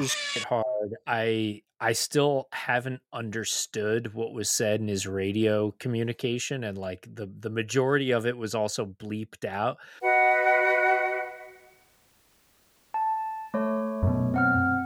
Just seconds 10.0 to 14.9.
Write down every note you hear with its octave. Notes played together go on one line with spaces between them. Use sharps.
F#4 B4 D#5 F#5
A5
A3 C#5
F#2 B2
C4 F#5 F6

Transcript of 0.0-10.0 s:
his shit hard. I I still haven't understood what was said in his radio communication, and like the the majority of it was also bleeped out.